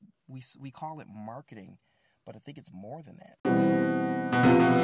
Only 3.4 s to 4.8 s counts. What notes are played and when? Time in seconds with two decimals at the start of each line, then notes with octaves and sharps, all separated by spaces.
3.45 B2 E3 G3 C4
4.32 B2
4.43 C3 F3 B3 F4
4.59 B2